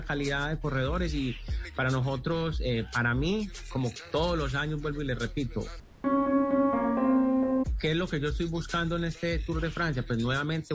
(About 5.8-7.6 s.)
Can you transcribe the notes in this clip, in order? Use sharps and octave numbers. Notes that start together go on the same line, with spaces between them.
C#4
C#4
C#4
A#3
C4
C4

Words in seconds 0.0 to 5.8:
calidad de corredores y para nosotros, eh, para mí, como todos los años, vuelvo y les repito,